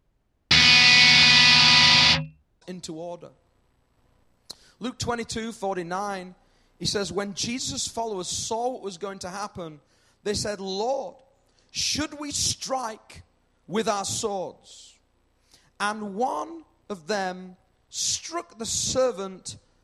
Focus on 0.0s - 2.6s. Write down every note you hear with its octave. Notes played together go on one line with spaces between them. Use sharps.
D#2 B3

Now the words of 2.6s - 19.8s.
into order. Luke 22 49, he says, When Jesus' followers saw what was going to happen, they said, Lord, should we strike with our swords? And one of them struck the servant